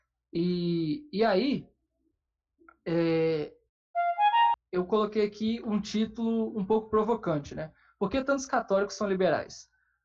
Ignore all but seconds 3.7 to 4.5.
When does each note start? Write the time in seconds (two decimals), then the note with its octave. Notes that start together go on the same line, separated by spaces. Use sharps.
3.95 F5
4.18 G#5
4.32 A#5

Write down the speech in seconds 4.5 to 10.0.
eu coloquei aqui um título um pouco provocante, né? Por que tantos católicos são liberais?